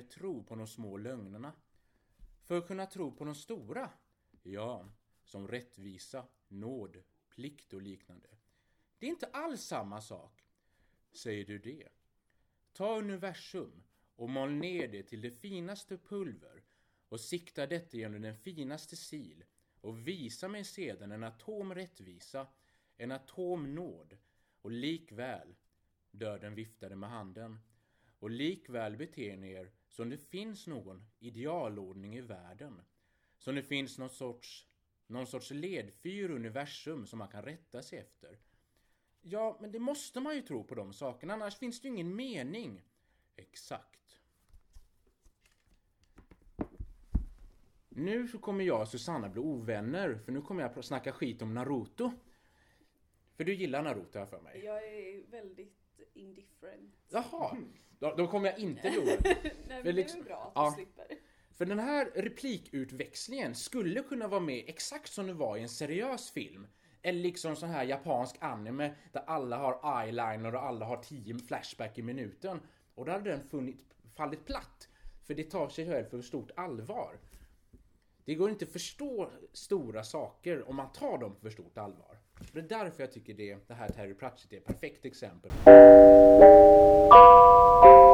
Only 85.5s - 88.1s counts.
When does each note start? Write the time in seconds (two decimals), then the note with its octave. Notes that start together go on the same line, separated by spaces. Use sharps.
85.66 D4 G4 B4 D#5 G5
86.38 D#4 G#4 D5 G5
87.11 B4 F5 B5 D6
87.82 G4 C5 F5 B5